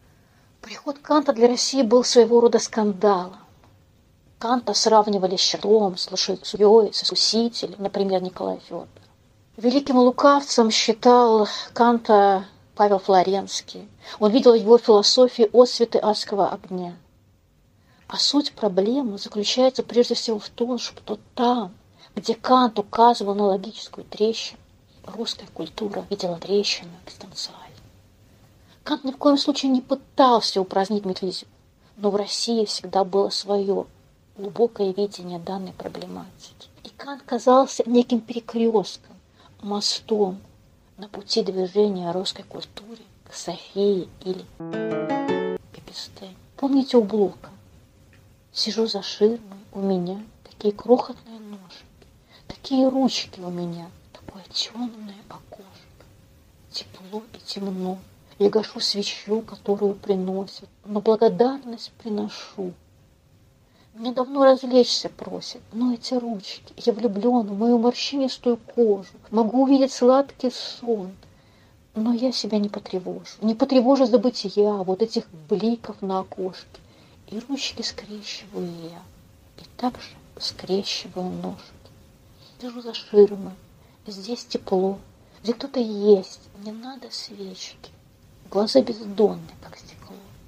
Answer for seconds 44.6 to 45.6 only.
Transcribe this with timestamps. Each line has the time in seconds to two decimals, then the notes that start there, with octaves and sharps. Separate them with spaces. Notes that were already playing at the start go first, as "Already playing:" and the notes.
Already playing: E3
44.73 A3
44.91 D#3
45.09 C#4
45.28 F#3 A4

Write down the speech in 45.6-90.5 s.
эпистеме. Помните у Блока? Сижу за ширмой, у меня такие крохотные ножки, Такие ручки у меня, такое темное окошко. Тепло и темно. Я гашу свечу, которую приносят, но благодарность приношу. Мне давно развлечься просят, но эти ручки, я влюблен в мою морщинистую кожу, могу увидеть сладкий сон, но я себя не потревожу, не потревожу забытия вот этих бликов на окошке, и ручки скрещиваю я, и также скрещиваю ножки. Сижу за ширмой, здесь тепло, где кто-то есть, не надо свечки, глаза бездонные, как стекло,